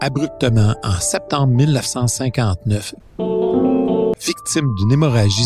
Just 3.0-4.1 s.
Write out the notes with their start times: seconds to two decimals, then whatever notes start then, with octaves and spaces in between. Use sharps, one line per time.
3.19 F#3 A3
3.42 A#3
3.53 C4 F#4
3.65 F#3
3.88 F#3 A3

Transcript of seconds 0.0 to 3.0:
abruptement en septembre 1959,